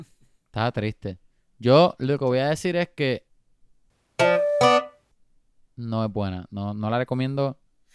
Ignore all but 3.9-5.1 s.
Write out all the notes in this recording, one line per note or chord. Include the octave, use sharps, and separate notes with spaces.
F3 D5 E5
B3 D4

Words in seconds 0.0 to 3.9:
Estaba triste. Yo lo que voy a decir es que